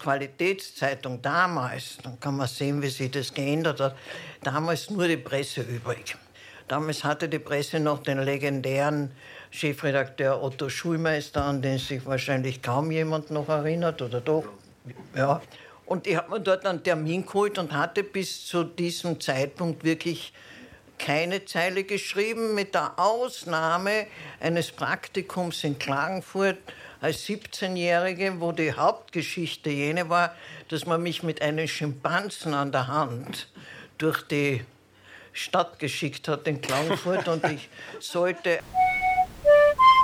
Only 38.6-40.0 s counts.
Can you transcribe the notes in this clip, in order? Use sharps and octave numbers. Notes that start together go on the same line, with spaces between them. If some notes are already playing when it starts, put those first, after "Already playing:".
F#5
D5
C6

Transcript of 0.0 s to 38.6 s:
Qualitätszeitung damals, dann kann man sehen, wie sich das geändert hat, damals nur die Presse übrig. Damals hatte die Presse noch den legendären Chefredakteur Otto Schulmeister, an den sich wahrscheinlich kaum jemand noch erinnert, oder doch? Ja. Und ich habe mir dort einen Termin geholt und hatte bis zu diesem Zeitpunkt wirklich keine Zeile geschrieben, mit der Ausnahme eines Praktikums in Klagenfurt als 17-Jährige, wo die Hauptgeschichte jene war, dass man mich mit einem Schimpansen an der Hand durch die Stadt geschickt hat in Klagenfurt und ich sollte